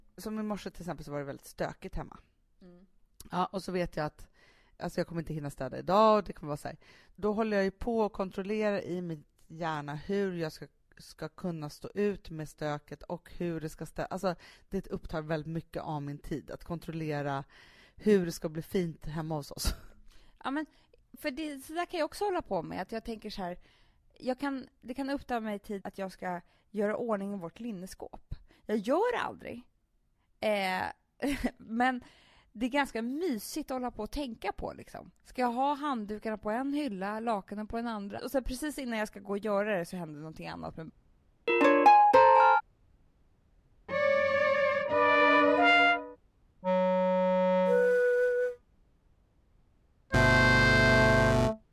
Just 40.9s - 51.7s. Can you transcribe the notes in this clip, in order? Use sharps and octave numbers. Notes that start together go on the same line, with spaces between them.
F4 A#4
D4 C#5 D5 C6
G#5
A4 C5 A5 A#5 C6
G#5 A5 F6
C#5 D5
D4 B4 D5 D#5
F5
F#3
B4
G1 B2 A3 C5